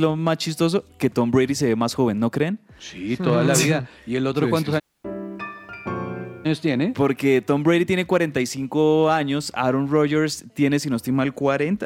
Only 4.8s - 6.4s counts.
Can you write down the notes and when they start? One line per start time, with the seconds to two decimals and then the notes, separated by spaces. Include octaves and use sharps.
5.04 G3 D4 E4
5.39 D6 A6 D#7
5.69 F6 D7
5.86 F#2 B2 F3 A4 C5 C#6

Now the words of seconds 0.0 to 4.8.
lo más chistoso? Que Tom Brady se ve más joven, ¿no creen? Sí, toda la vida. ¿Y el otro Sí, cuántos sí.